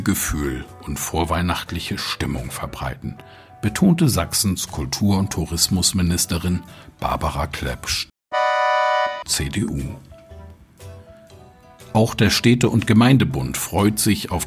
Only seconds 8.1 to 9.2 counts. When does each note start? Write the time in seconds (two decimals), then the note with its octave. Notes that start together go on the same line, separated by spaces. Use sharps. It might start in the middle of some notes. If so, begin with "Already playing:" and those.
8.33 D5 D#5 F#5 B5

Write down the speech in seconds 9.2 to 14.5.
CDU. Auch der Städte- und Gemeindebund freut sich auf